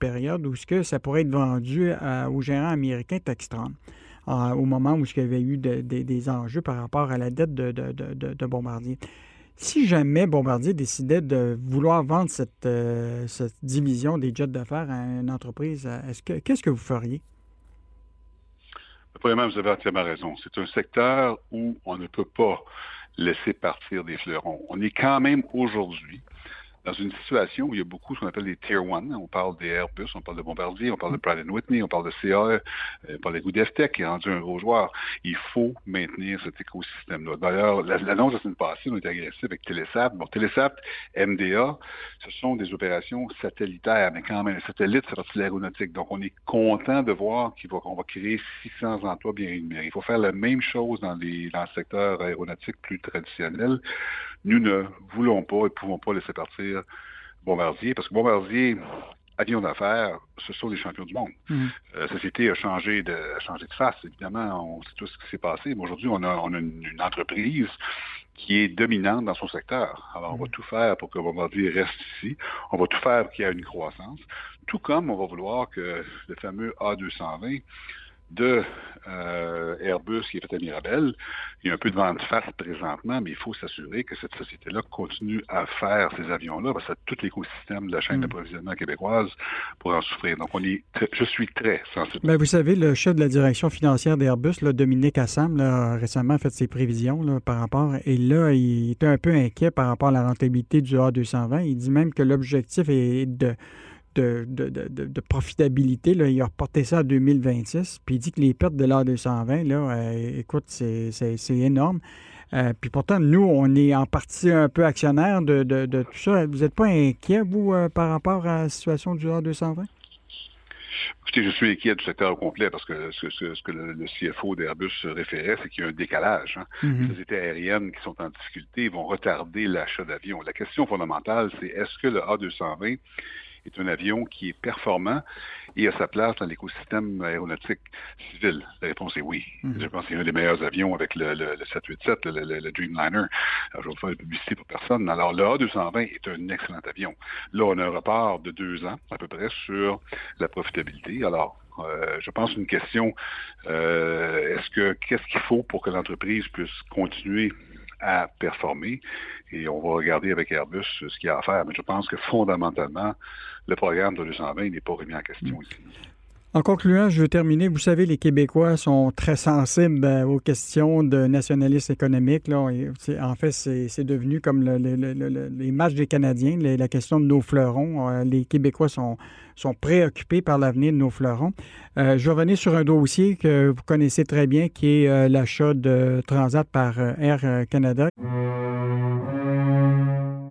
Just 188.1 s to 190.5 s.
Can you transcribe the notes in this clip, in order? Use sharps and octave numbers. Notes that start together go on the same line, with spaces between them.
B2
C#3